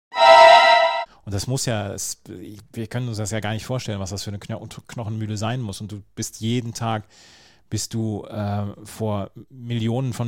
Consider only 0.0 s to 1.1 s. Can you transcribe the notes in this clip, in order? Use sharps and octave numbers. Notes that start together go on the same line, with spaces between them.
E5 F5 G5 A#5 B5 E6